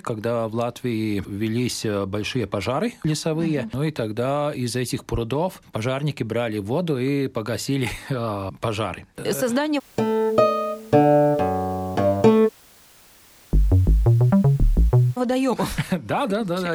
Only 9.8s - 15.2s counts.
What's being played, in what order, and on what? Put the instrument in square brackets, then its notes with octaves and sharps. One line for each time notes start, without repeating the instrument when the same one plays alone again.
[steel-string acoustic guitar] A3
D#5
D3
F#2
G2
A3
[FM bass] G1
F#2
G#1
A#2
B2
G3
C#3
D1
A1
B2